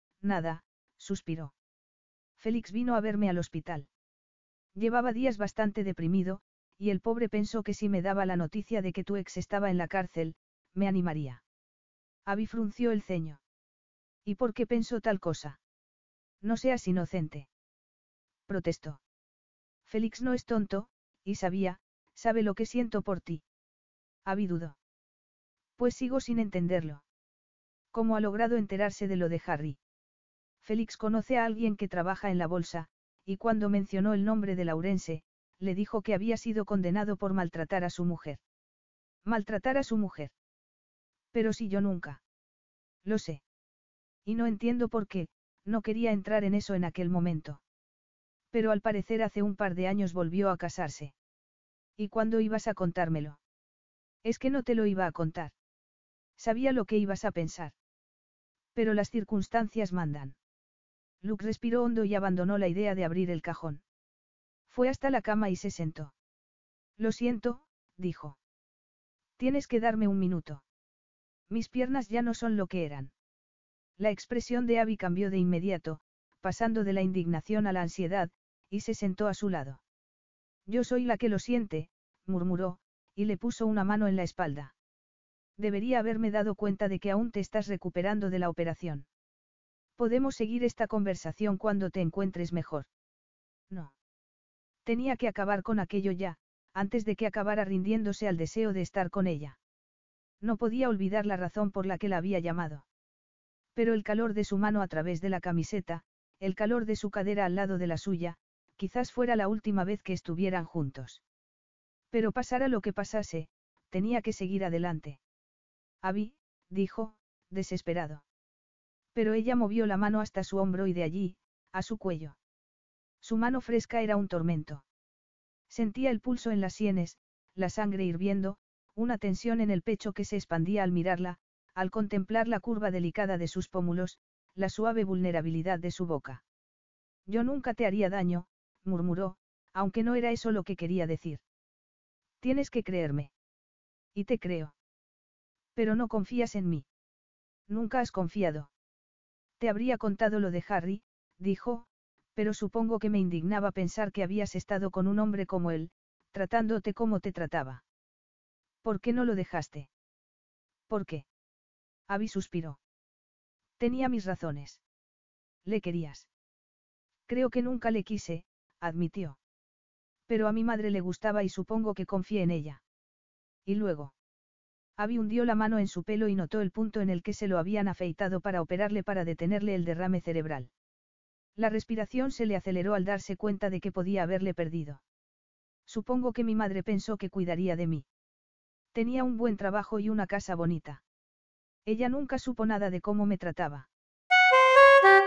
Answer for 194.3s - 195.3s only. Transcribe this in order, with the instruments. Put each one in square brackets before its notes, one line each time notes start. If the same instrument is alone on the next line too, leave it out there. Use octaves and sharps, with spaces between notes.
[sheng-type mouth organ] F#5
C5
C#5
G4